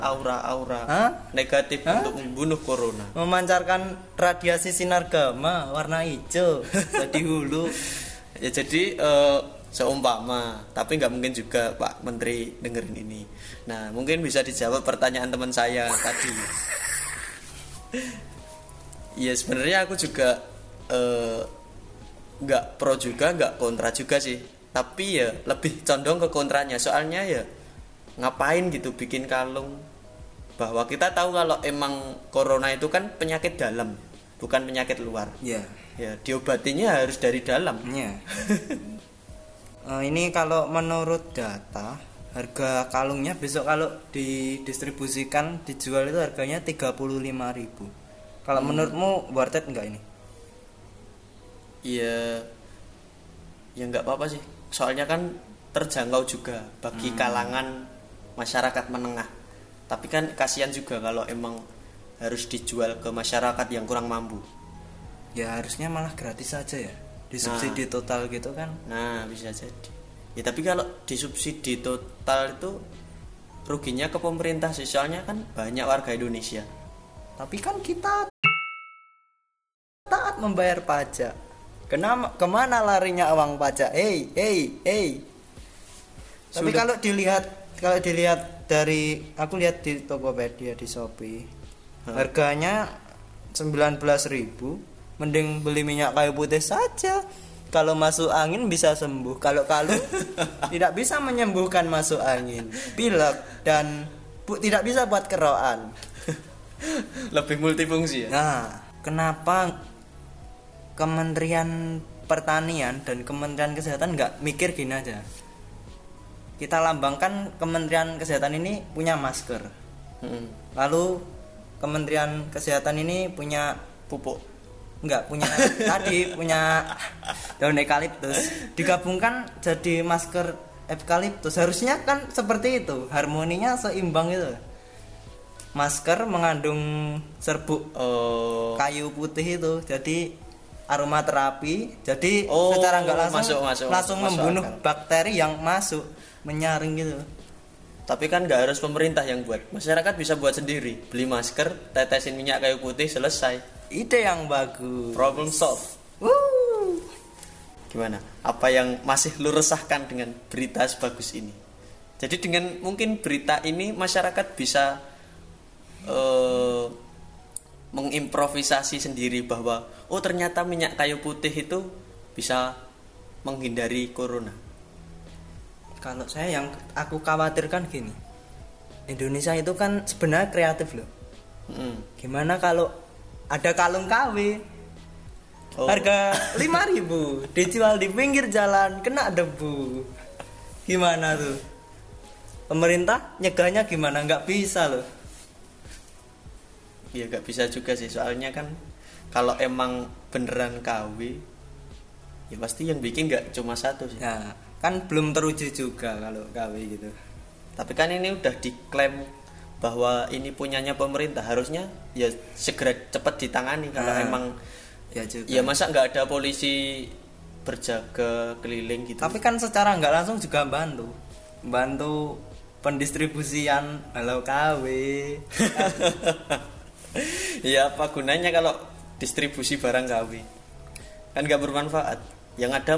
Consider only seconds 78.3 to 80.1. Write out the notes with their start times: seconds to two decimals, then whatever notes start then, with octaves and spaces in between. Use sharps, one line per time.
78.44 E6 C#7 E7 F7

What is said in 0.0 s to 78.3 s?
aura-aura negatif Hah? untuk membunuh corona. Memancarkan radiasi sinar gamma warna hijau jadi hulu. Ya jadi eh, seumpama tapi nggak mungkin juga Pak Menteri dengerin ini nah mungkin bisa dijawab pertanyaan teman saya tadi Iya sebenarnya aku juga eh, nggak pro juga nggak kontra juga sih. Tapi ya lebih condong ke kontranya. Soalnya ya ngapain gitu bikin kalung? Bahwa kita tahu kalau emang corona itu kan penyakit dalam bukan penyakit luar. Ya ya diobatinya harus dari dalam. Ya Eh, ini kalau menurut data harga kalungnya besok kalau didistribusikan dijual itu harganya 35.000 kalau menurutmu worth it enggak ini Iya, ya nggak apa-apa sih. Soalnya kan terjangkau juga bagi kalangan masyarakat menengah. Tapi kan kasihan juga kalau emang harus dijual ke masyarakat yang kurang mampu. ya harusnya malah gratis saja ya disubsidi total gitu kan Nah, bisa jadi. Ya tapi kalau disubsidi total itu ruginya ke pemerintah sih. Soalnya kan banyak warga Indonesia. Tapi kan kita